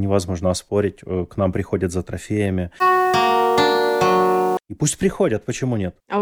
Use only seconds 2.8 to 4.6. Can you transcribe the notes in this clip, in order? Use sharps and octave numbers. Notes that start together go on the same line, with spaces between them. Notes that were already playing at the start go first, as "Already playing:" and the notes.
Already playing: F#4
A#3
D4
F#3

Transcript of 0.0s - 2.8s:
невозможно оспорить. Э, к нам приходят за трофеями.